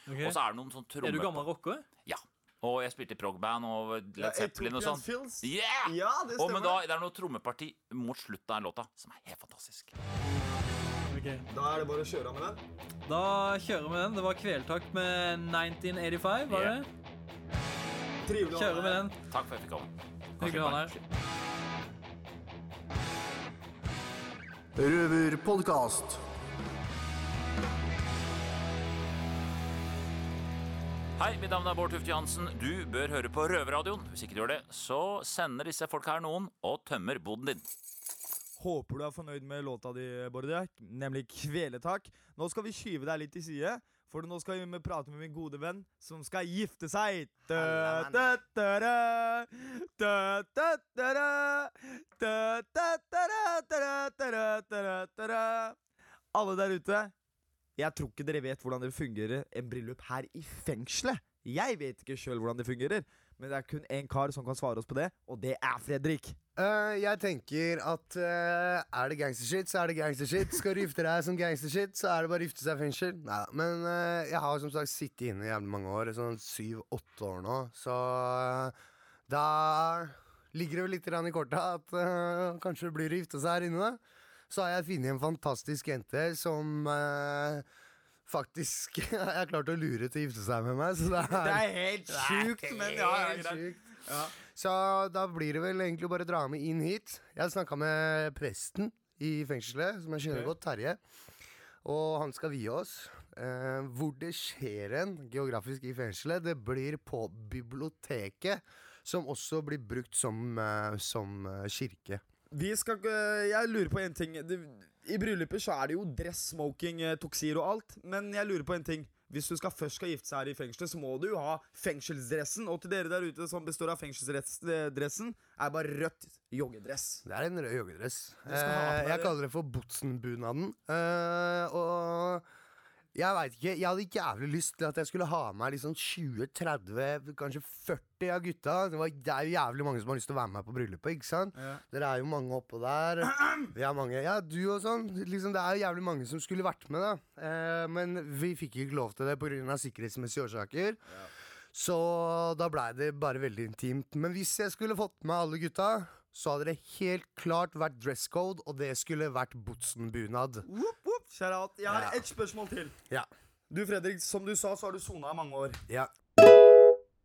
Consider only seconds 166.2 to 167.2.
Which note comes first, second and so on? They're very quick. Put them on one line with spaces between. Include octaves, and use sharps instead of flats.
E5 G#4 B4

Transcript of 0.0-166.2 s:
Okay. Og så er det noen sånn trommer... Er du gammel rocker? Ja. Og jeg spilte i progband og Led Zeppelin og sånn. Yeah! Ja, det Og men stemmer. da, det er noe trommeparti mot slutten av den låta som er helt fantastisk. Ok. Da er det bare å kjøre med den. Da kjører vi den. Det var kveltak med 1985, var det? Trivelig å ha deg her. den. Takk for at jeg fikk komme. Hyggelig å ha deg her. Røverpodkast. Hei, mitt navn er Bård Tufte Johansen. Du bør høre på Røverradioen. Hvis ikke du gjør det, så sender disse folka her noen og tømmer boden din. Håper du er fornøyd med låta di, Bordiak, nemlig 'Kveletak'. Nå skal vi skyve deg litt til side, for nå skal vi prate med min gode venn som skal gifte seg. Alle der ute, jeg tror ikke dere vet hvordan det fungerer en bryllup her i fengselet. Jeg vet ikke sjøl hvordan det fungerer, men det er kun én kar som kan svare oss på det, og det er Fredrik. Eh, jeg tenker at uh, er det gangstershit, så er det gangstershit. Skal du gifte deg som gangstershit, så er det bare å gifte seg i fengsel. Nei, Men uh, jeg har som sagt sittet inne i jævlig mange år, sånn syv-åtte år nå, så da ligger det vel litt i kortet at kanskje det blir å gifte seg her inne. Så har jeg funnet en fantastisk jente som faktisk faktisk har klart å lure til å gifte seg med meg. Så det er, Det er helt sjukt, men ja, ja. Så da blir det vel egentlig bare å dra med inn hit. Jeg har snakka med presten i fengselet, som jeg kjenner okay. godt, Terje. Og han skal vie oss. Eh, hvor det skjer en geografisk i fengselet, det blir på biblioteket, som også blir brukt som, eh, som eh, kirke. Vi skal, øh, jeg lurer på en ting I brylluper så er det jo dress, smoking, toksir og alt Men jeg lurer på en ting Hvis du skal først skal gifte seg her i fengselet Så må du jo ha fengselsdressen Og til dere der ute som består av fengselsdressen Er bare rødt joggedress Det er en rød joggedress. Eh, jeg kaller det for Botsen-bunaden. Eh, og jeg veit ikke. Jeg hadde jævlig lyst til at jeg skulle ha med meg liksom 20-30, kanskje 40 av gutta. Det, var, det er jo jævlig mange som har lyst til å være med på bryllupet. ikke sant? Ja. Dere er jo mange oppå der. Vi er mange, Ja, du og sånn. Liksom, det er jo jævlig mange som skulle vært med, da. Eh, men vi fikk ikke lov til det pga. sikkerhetsmessige årsaker. Så da blei det bare veldig intimt. Men hvis jeg skulle fått med alle gutta, så hadde det helt klart vært dress code, og det skulle vært Botsen-bunad. Jeg har Ja. ett spørsmål til. Ja. Du Fredrik, som du sa, så har du sona i mange år. Ja.